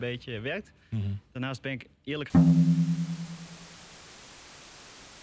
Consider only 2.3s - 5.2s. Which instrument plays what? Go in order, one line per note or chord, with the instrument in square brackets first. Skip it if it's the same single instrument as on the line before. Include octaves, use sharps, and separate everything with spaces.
[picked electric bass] E3 F3 C4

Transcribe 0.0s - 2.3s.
beetje werkt. Mhm. Daarnaast ben ik eerlijk